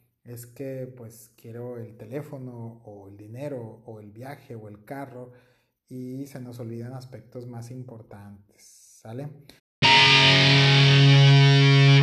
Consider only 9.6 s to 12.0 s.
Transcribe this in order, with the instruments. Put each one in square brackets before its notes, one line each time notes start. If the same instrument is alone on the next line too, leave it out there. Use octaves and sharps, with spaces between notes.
[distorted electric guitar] C#3 A#5